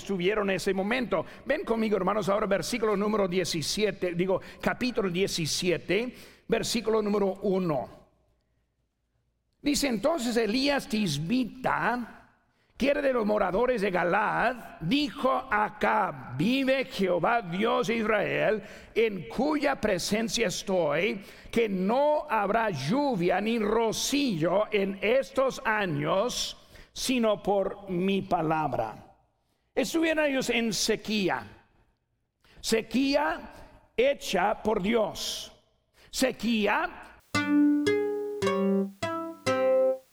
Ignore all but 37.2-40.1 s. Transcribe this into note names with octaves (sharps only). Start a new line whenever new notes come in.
D4
G#4
G3 C#5
E4
C4 G4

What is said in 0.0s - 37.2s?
estuvieron en ese momento. Ven conmigo, hermanos, ahora versículo número 17, digo capítulo 17, versículo número 1. Dice entonces Elías Tisbita, que era de los moradores de Galad, dijo acá, vive Jehová Dios de Israel, en cuya presencia estoy, que no habrá lluvia ni rocío en estos años sino por mi palabra. Estuvieron ellos en sequía, sequía hecha por Dios, sequía